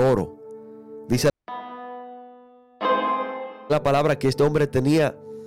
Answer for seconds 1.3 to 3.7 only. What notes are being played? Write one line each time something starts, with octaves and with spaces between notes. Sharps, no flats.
B3
A3 C4 G#4 A4 C5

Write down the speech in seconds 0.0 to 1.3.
oro. Dice